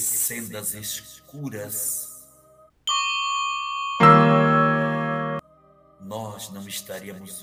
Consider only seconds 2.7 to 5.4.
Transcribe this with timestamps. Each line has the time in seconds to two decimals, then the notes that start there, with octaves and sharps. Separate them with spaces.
2.87 C#6 D6 G7
4.00 D#3 G3 A#3 F4 C#5 E6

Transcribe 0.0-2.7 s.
sendas escuras